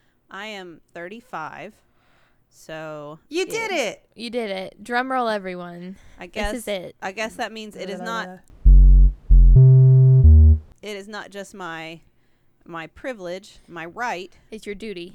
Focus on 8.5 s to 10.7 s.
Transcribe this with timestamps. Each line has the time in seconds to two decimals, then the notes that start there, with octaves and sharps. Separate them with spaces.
8.65 F#1
9.30 F1
9.55 C3
10.24 D#2